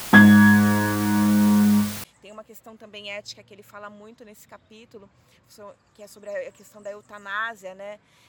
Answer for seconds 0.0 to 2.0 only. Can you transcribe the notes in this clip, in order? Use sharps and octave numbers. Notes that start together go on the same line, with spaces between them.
G#2 G#6